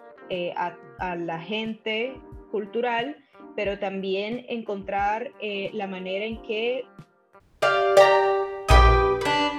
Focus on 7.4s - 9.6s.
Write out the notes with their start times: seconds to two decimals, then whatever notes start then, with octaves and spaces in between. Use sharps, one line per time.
7.62 G4 D5 F5
7.97 G4 D5 A#5
8.69 A#1 G4 B4 G5 D#6
9.21 D4 B4